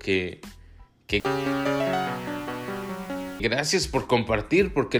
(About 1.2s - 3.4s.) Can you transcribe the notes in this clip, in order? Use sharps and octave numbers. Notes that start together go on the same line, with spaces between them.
C#3 G4
C#4
C#3 D5
E5
F#3
F#5
B2
D4
B2 F#4
G3
F#3
C#4